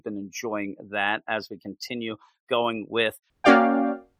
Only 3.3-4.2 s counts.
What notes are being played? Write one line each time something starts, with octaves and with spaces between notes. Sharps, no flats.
A#3 C#4 F#4 D5 F5 G5